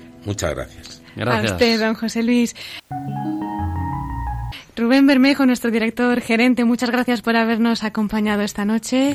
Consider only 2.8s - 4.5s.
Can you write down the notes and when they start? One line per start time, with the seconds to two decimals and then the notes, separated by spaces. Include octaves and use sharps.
2.91 C#3 F#5
3.08 G#3
3.16 G#5
3.25 D#4
3.41 G#3 A#5
3.59 F2 G#5
3.76 C#3 A#5
3.93 A#1 B5
4.09 A#1 A#5
4.26 A#1 G#5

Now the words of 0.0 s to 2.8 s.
Muchas gracias. Gracias. A usted, don José Luis.